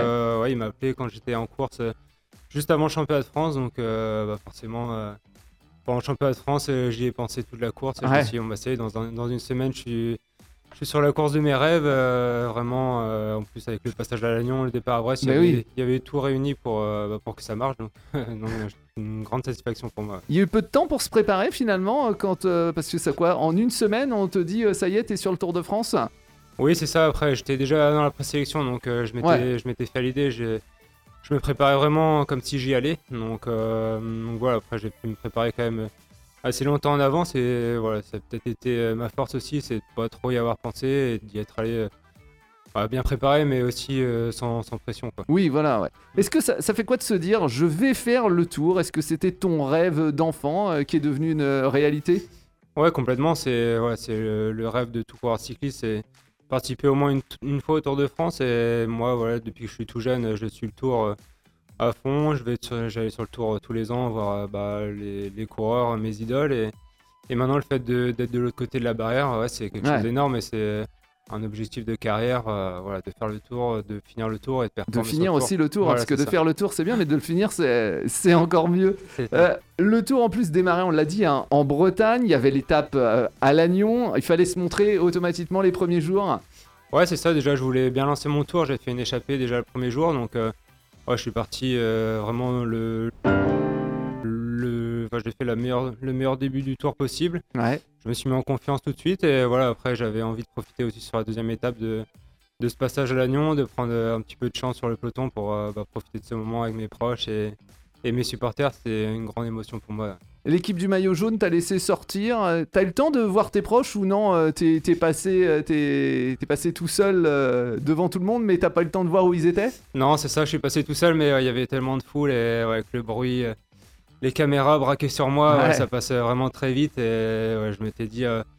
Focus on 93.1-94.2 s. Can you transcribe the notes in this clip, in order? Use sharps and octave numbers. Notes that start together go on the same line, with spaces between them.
D#1 G2 C3 D4 F6
D#3 A3 C4